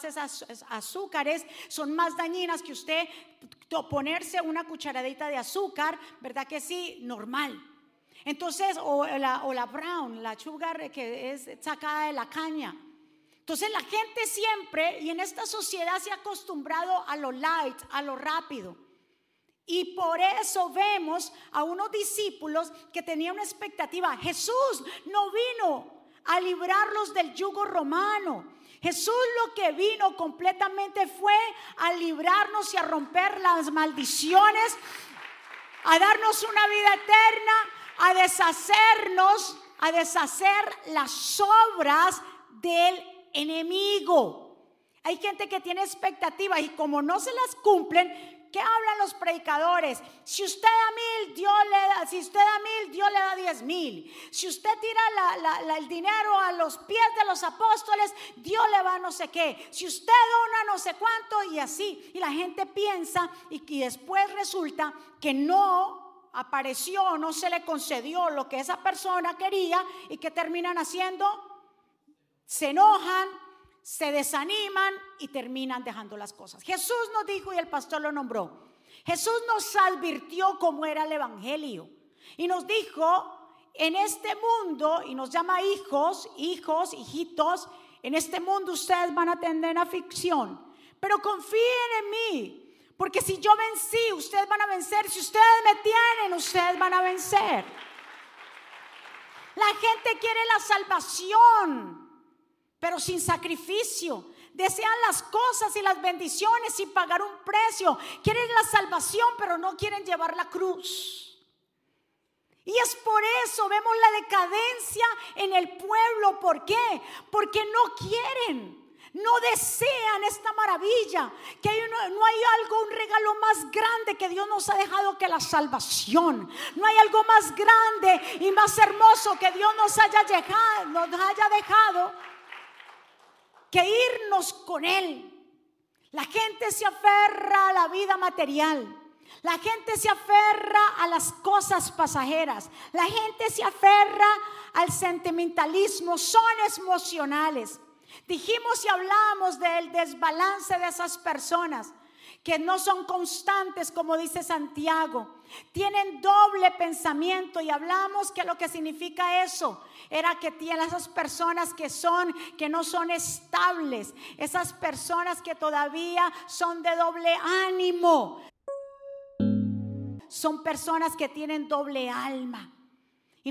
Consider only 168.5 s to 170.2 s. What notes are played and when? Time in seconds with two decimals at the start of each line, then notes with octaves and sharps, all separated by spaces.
168.68 C#5
169.40 G#2 G#3 B3 C#4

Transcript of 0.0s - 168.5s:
esas azúcares son más dañinas que usted ponerse una cucharadita de azúcar, ¿verdad que sí? Normal. Entonces, o la, o la brown, la sugar que es sacada de la caña. Entonces la gente siempre, y en esta sociedad se ha acostumbrado a lo light, a lo rápido. Y por eso vemos a unos discípulos que tenían una expectativa. Jesús no vino a librarlos del yugo romano. Jesús lo que vino completamente fue a librarnos y a romper las maldiciones, a darnos una vida eterna, a deshacernos, a deshacer las obras del enemigo. Hay gente que tiene expectativas y como no se las cumplen, ¿qué hablan los predicadores? Si usted da mil, Dios le da, si usted da mil, Dios le da diez mil. Si usted tira el dinero a los pies de los apóstoles, Dios le va no sé qué. Si usted dona no sé cuánto y así. Y la gente piensa y, y después resulta que no apareció, no se le concedió lo que esa persona quería y que terminan haciendo se enojan, se desaniman y terminan dejando las cosas. Jesús nos dijo y el pastor lo nombró. Jesús nos advirtió cómo era el Evangelio y nos dijo, en este mundo, y nos llama hijos, hijos, hijitos, en este mundo ustedes van a tener aflicción, pero confíen en mí, porque si yo vencí, ustedes van a vencer, si ustedes me tienen, ustedes van a vencer. La gente quiere la salvación, pero sin sacrificio. Desean las cosas y las bendiciones sin pagar un precio. Quieren la salvación, pero no quieren llevar la cruz. Y es por eso vemos la decadencia en el pueblo. ¿Por qué? Porque no quieren. No desean esta maravilla, que no, hay algo, un regalo más grande que Dios nos ha dejado que la salvación. No hay algo más grande y más hermoso que Dios nos haya dejado, nos haya dejado que irnos con Él. La gente se aferra a la vida material. La gente se aferra a las cosas pasajeras. La gente se aferra al sentimentalismo. Son emocionales. Dijimos y hablamos del desbalance de esas personas que no son constantes, como dice Santiago. Tienen doble pensamiento y hablamos que lo que significa eso era que tienen esas personas que son, que no son estables, esas personas que todavía son de doble ánimo,